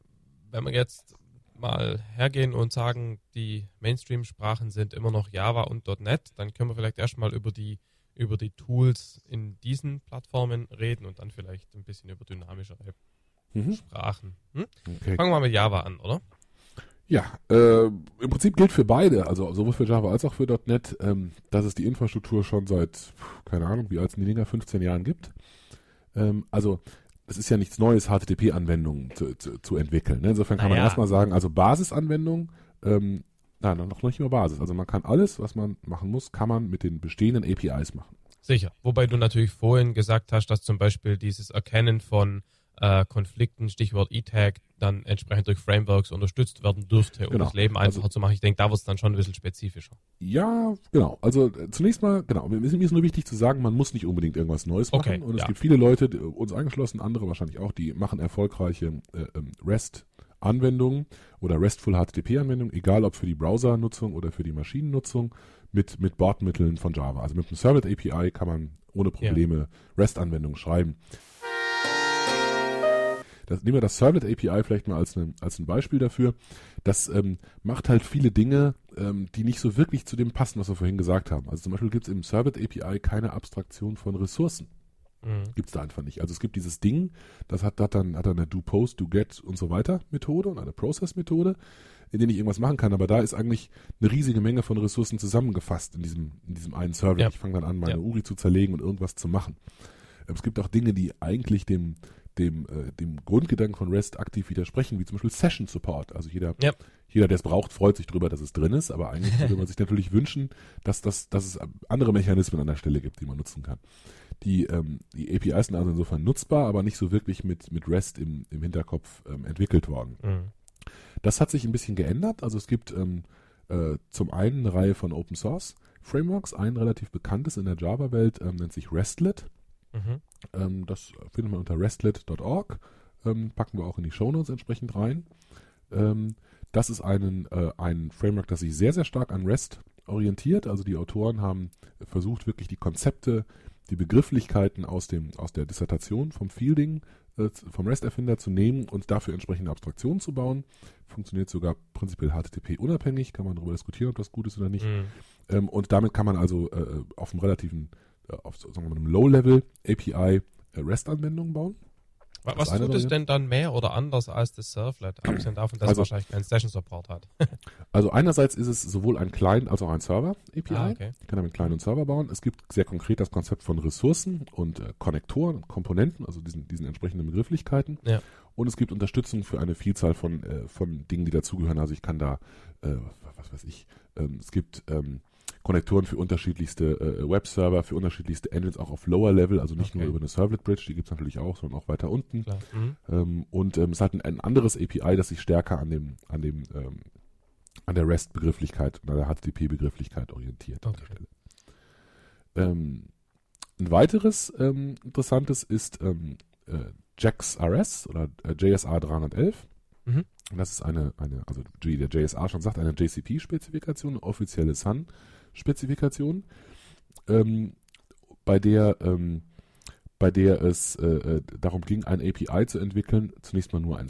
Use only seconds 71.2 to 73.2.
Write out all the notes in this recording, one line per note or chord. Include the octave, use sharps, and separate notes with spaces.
F4 G4 A#4
D3
C3 A#3
D#5